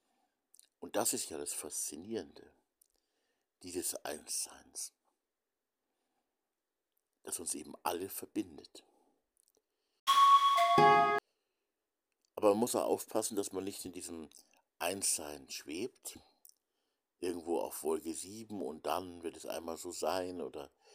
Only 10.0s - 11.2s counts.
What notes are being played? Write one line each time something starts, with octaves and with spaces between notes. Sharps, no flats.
C#6
F5
G#4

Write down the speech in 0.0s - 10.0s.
Und das ist ja das Faszinierende dieses Einsseins, das uns eben alle verbindet.